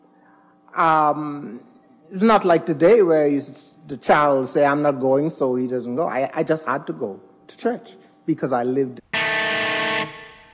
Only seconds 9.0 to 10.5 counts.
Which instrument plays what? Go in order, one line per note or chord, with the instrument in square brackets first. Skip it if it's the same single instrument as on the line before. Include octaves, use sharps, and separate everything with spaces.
[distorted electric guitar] D#3 A3